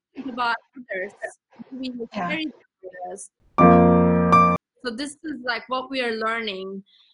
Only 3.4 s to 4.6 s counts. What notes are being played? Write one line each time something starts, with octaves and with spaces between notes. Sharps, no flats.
F2 F3 A#3 D6
D6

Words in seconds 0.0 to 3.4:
think about others. Yeah.